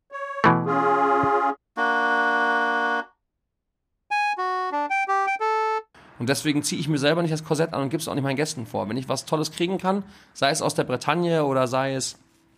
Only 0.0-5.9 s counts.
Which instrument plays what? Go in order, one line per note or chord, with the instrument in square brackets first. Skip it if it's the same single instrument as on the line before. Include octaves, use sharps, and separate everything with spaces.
[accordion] C#5
[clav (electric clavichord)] B2 E3 A3
[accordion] C#4 F4 G#4
[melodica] A#3 D4 F#4
[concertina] G#5
F#4
D4
G5
G4
G5
A4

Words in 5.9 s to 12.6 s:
Und deswegen ziehe ich mir selber nicht das Korsett an und gebe es auch nicht meinen Gästen vor. Wenn ich was Tolles kriegen kann, sei es aus der Bretagne oder sei es